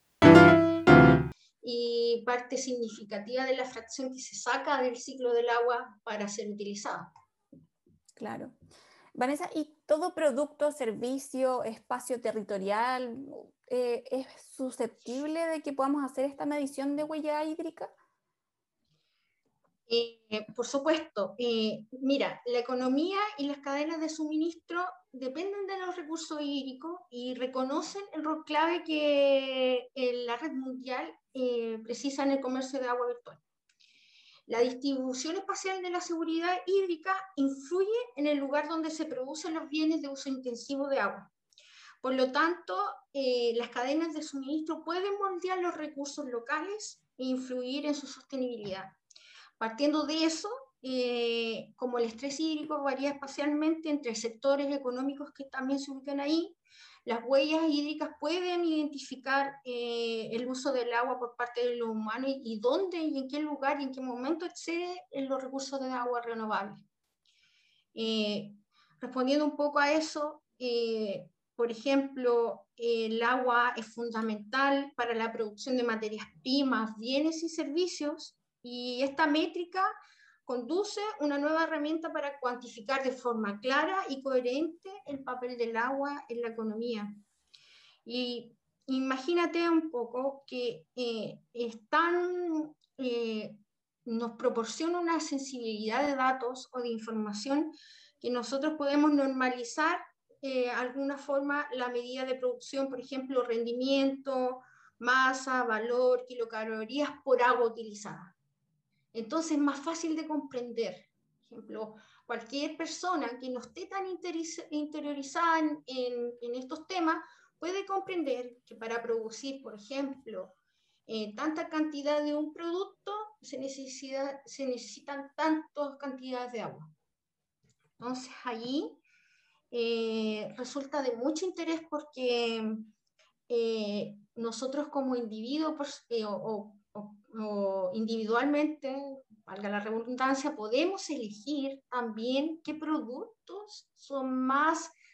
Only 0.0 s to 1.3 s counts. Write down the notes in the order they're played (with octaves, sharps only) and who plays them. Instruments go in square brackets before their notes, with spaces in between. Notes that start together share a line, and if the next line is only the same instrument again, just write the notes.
[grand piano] G2 E3 E4
F4
E4
D2 C3 E3 F4